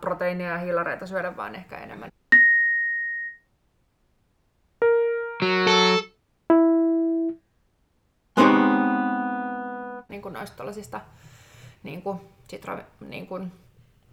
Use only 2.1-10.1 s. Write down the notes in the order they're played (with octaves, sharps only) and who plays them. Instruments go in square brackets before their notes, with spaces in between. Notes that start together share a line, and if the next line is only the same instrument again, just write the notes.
[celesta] A#6
[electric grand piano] A#4
[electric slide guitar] F#3
[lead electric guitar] A4
[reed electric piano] E4
[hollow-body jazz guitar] G#3 B3 C4 D#4 G4 C#5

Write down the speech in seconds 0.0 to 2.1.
proteiineja ja hiilareita syödä, vaan ehkä enemmän